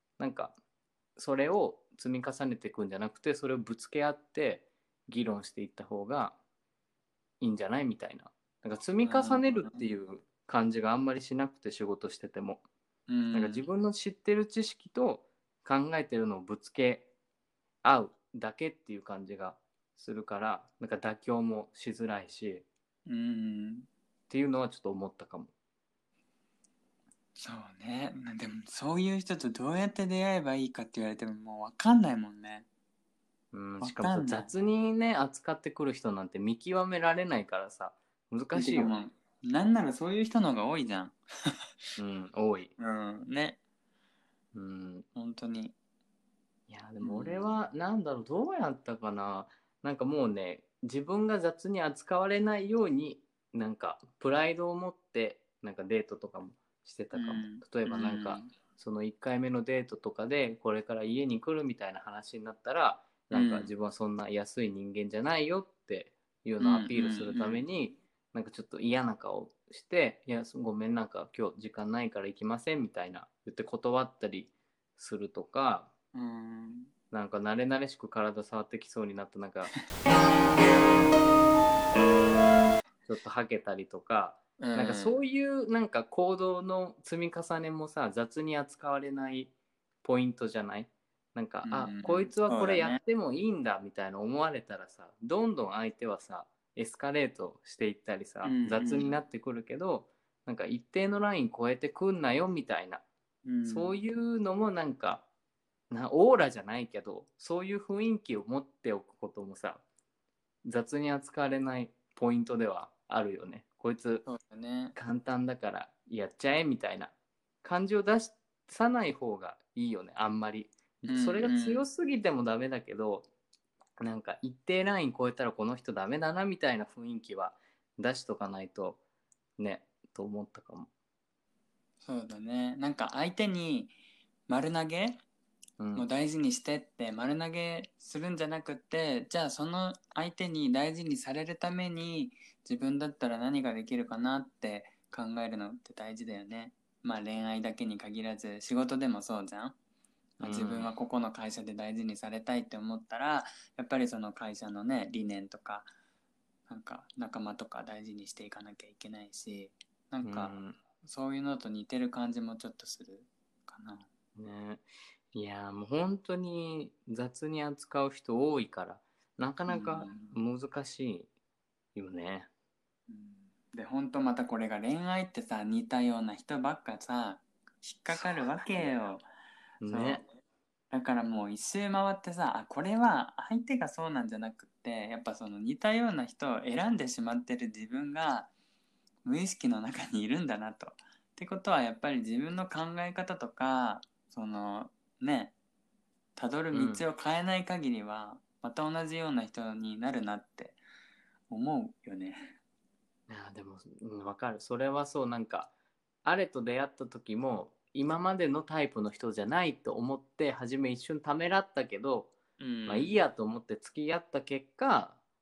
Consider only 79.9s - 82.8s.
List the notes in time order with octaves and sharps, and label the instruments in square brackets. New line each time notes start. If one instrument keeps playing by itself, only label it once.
[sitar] D#2 F3 A#4 [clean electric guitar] C#4
[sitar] A#2 F3 G#4 [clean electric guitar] C#3 D#4 [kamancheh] A#4
[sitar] D#5
[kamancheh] A5
[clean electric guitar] A2 E4 [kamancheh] A#4 C#5
[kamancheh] E5 F5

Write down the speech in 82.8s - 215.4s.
ちょっとはけたりとかななんかそういうなんか行動の積み重ねもさ雑に扱われないポイントじゃない？なんか、うん。あこいつはこれやってもいいんだみたいな思われたらさどんどん相手はさエスカレートしていったりさ、うんうん。雑になってくるけどなんか一定のライン超えてくんなよみたいな、うん。そういうのもなんかなオーラじゃないけどそういう雰囲気を持っておくこともさ雑に扱われないポイントではあるよね。こいつね。簡単だからやっちゃえみたいな。感じを出さない方がいいよね。あんまり。うんそれが強すぎてもダメだけど、なんか一定ライン超えたらこの人ダメだなみたいな雰囲気は出しとかないとねと思ったかも、そうだね。なんか相手に丸投げうんもう大事にしてって丸投げするんじゃなくてじゃあその相手に大事にされるために自分だったら何ができるかなって考えるのって大事だよね。まあ恋愛だけに限らず仕事でもそうじゃん、自分はここの会社で大事にされたいって思ったらやっぱりその会社のね理念とかなんか仲間とか大事にしていかなきゃいけないしなんかうん。そういうのと似てる感じもちょっとするかな。ね、いやーもう本当に雑に扱う人多いからなかなか難しいよね。うんで本当またこれが恋愛ってさ似たような人ばっかさ引っかかるわけよ。ね。だからもう一周回ってさあこれは相手がそうなんじゃなくってやっぱその似たような人を選んでしまってる自分が無意識の中にいるんだなと。ってことはやっぱり自分の考え方とかそのねたどる道を変えない限りは、また同じような人になるなって思うよね。いやーでもうんわかるそれはそうなんかあれと出会った時も今までのタイプの人じゃないと思って初め一瞬ためらったけど、うんまあいいやと思って付き合った結果、